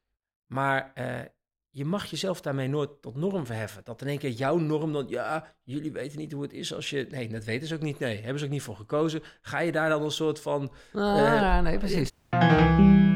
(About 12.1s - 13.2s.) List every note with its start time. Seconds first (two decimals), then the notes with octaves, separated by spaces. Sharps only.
12.33 B2 F3
12.41 E3
12.50 D#3
12.56 C2 E3
12.79 G3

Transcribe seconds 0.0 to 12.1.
maar eh, je mag jezelf daarmee nooit tot norm verheffen. Dat in één keer jouw norm dan, ja, jullie weten niet hoe het is als je... Nee, dat weten ze ook niet. Nee, hebben ze ook niet voor gekozen. Ga je daar dan een soort van... Ah, eh, nee, precies.